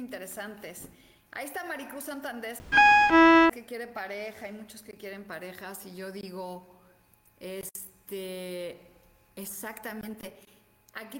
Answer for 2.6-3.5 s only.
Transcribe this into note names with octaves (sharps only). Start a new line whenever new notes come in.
G#5
E4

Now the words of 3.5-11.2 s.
que quiere pareja, hay muchos que quieren parejas y yo digo, este, exactamente. Aquí